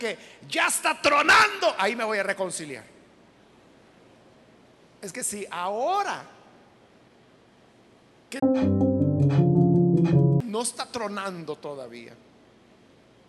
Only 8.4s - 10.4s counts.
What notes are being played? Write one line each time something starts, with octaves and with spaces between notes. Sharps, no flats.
C4
G2
C4
D3
C#3
F3
F3
F3
E3
C#3